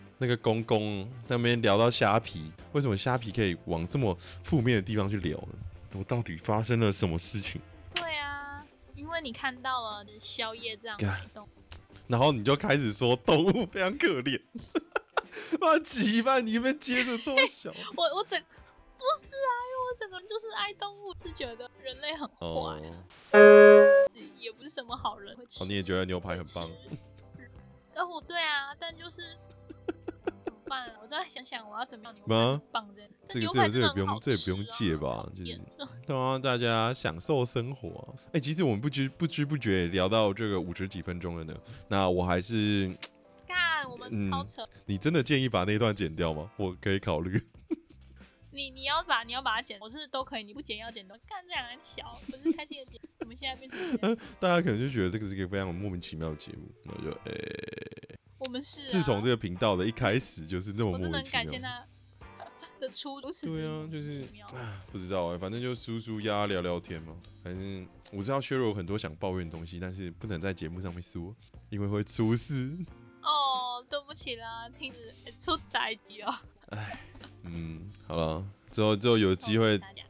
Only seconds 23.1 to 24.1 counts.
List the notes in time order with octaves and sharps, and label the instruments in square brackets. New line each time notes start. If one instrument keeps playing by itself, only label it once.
[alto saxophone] G#3 [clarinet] C#5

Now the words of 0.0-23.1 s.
那个公公那边聊到虾皮，为什么虾皮可以往这么负面的地方去聊呢？我到底发生了什么事情？对啊，因为你看到了宵夜这样感动，然后你就开始说动物非常可怜，妈几万你被接着这么小， 我我整不是啊，因为我整个人就是爱动物，是觉得人类很坏，